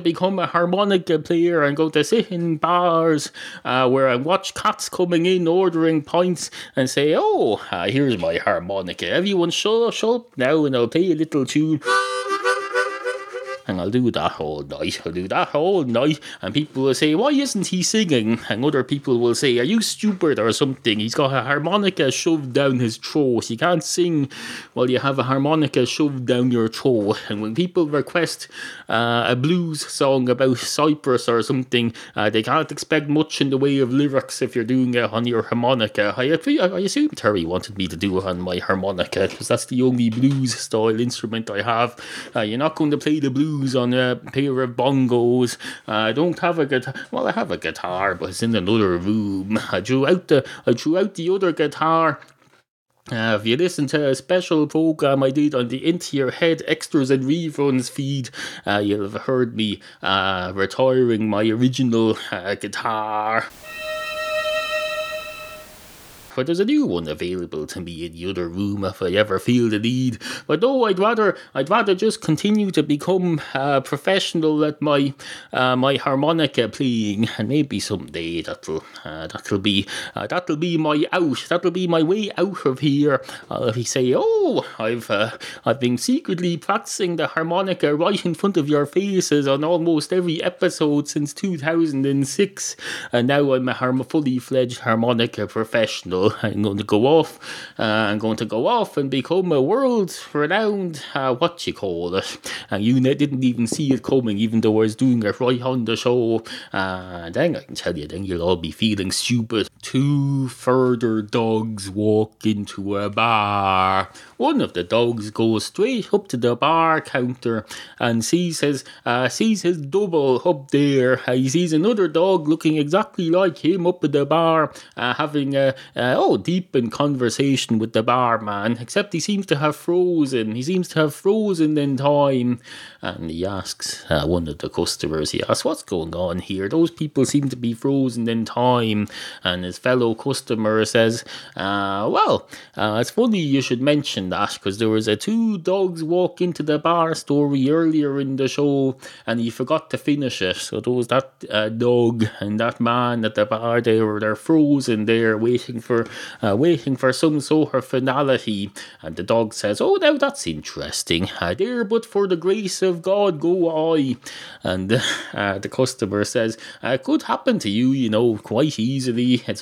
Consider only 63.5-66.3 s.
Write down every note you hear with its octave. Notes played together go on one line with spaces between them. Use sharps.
D#5 E6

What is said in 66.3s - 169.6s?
But there's a new one available to me in the other room if I ever feel the need. But no, I'd rather I'd rather just continue to become uh, professional at my uh, my harmonica playing, and maybe someday that'll that'll be that'll be my out. That'll be my way out of here. I'll say, oh, I've I've been secretly practicing the harmonica right in front of your faces on almost every episode since 2006, and now I'm a harm- fully fledged harmonica professional. I'm going to go off. Uh, I'm going to go off and become a world renowned. Uh, what you call it? And you didn't even see it coming, even though I was doing it right on the show. Uh, then I can tell you, then you'll all be feeling stupid. Two further dogs walk into a bar. One of the dogs goes straight up to the bar counter and sees his uh, sees his double up there. Uh, he sees another dog looking exactly like him up at the bar, uh, having a oh deep in conversation with the barman. Except he seems to have frozen. He seems to have frozen in time. And he asks uh, one of the customers. He asks, "What's going on here? Those people seem to be frozen in time." And his fellow customer says, uh, "Well, uh, it's funny you should mention that because there was a two dogs walk into the bar story earlier in the show and he forgot to finish it. So there was that uh, dog and that man at the bar. They were they're frozen there, waiting for uh, waiting for some sort of finality. And the dog says, "Oh, now that's interesting. Uh, there, but for the grace of God, go I." And uh, the customer says, uh, "It could happen to you, you know, quite easily. It's